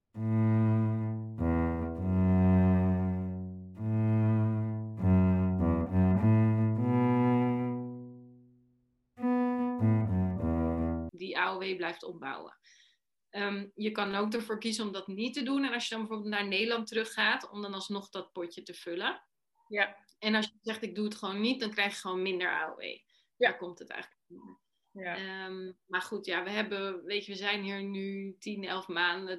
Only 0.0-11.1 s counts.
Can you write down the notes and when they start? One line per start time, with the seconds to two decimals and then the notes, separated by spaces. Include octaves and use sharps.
0.19 A2
1.40 E2
1.99 F#2
3.79 A2
4.99 F#2
5.59 E2
5.90 F#2
6.19 A2
6.80 B2
9.20 B3
9.80 A2
10.09 F#2
10.40 E2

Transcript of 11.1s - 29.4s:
die AOW blijft opbouwen. Ehm, je kan ook ervoor kiezen om dat niet te doen. En als je dan bijvoorbeeld naar Nederland teruggaat, om dan alsnog dat potje te vullen. Ja. En als je zegt ik doe het gewoon niet, dan krijg je gewoon minder AOW. Daar komt het eigenlijk. Ja. Ehm, maar goed, ja, we hebben, weet je, we zijn hier nu 10, 11 maanden,